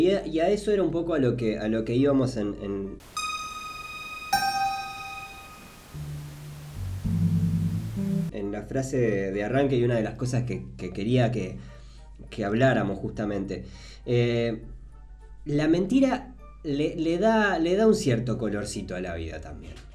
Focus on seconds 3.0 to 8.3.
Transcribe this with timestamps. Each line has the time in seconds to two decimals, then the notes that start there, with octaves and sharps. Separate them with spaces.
3.17 D#6
4.33 G5
5.94 D2
6.76 F#1
7.04 G1 E3 F3 A3
7.73 A2
7.96 E3 G3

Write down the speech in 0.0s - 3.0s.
Y a, eso era un poco a lo que, a lo que íbamos en, en-